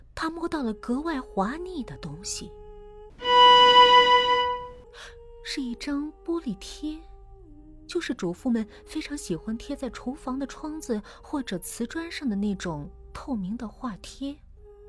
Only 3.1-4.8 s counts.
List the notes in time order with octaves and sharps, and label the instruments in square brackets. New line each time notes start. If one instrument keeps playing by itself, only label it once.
[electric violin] B4 B5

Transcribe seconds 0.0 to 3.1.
她摸到了格外滑腻的东西。